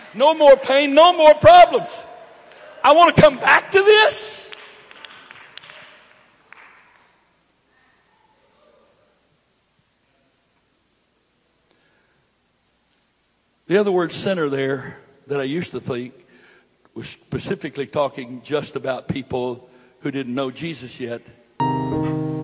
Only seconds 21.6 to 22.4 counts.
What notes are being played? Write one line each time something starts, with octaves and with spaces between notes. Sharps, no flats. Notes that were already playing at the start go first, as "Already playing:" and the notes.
Already playing: C3 D#3 A#5
C3 D#3